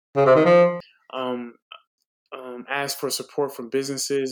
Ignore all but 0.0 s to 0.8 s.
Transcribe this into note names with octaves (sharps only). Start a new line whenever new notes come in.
C#3
C3
D#3
F3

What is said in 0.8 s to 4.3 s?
um, um, ask for support from businesses